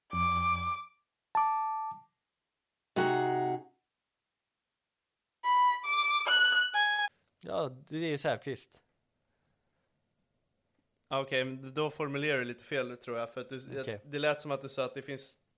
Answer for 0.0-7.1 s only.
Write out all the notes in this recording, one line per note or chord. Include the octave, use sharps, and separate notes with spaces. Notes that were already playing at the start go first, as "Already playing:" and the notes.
F2 D6
A5 D6
C3 D#4 F#4 G#4 F#5
B5
D6
F#6
G#5